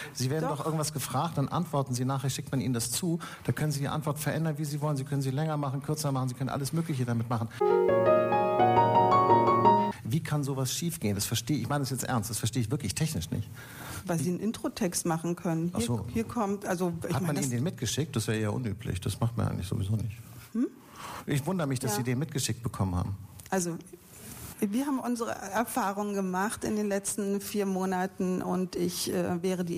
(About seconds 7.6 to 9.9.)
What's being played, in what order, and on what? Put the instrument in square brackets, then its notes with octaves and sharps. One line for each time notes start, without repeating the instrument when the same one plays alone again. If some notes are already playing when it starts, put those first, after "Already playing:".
Already playing: [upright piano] F#3 G#4
F#3 A#4
A#2 C#5
A#2 D#5
F#3
G#5
F#3
A#2 F#5
A#2 A#5
F#3 A#5
F#3 C#6
A#2 A#5
A#2 C#6
G#3 A#5